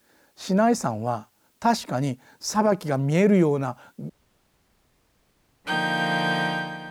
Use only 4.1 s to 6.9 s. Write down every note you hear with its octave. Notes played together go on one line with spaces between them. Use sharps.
D3 F3 A#3 D#4 G5 G6